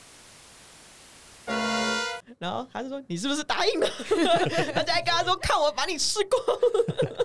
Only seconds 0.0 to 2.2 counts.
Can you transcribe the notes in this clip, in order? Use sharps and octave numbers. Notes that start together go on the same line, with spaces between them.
C#2 A3 A#4 B4 F5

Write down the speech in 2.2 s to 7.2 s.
然后他就说：“你是不是答应了？”他就还跟他说：“看我把你吃光。”